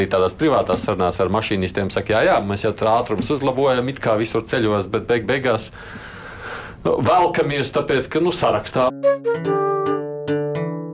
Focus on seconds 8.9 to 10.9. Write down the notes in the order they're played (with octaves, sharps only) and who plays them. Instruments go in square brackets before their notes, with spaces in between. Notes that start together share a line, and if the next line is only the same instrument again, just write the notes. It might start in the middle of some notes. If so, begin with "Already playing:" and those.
Already playing: [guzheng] C#3
[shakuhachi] C#5
A#4
[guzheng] E3
[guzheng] D3 [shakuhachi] G4
[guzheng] D3
D3
E3